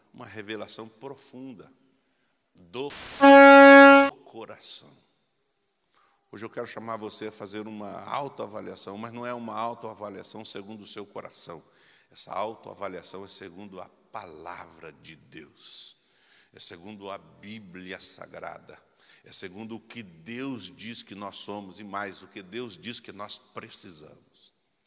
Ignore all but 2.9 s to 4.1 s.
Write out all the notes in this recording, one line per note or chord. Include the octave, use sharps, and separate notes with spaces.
C#4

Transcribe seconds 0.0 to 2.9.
uma revelação profunda do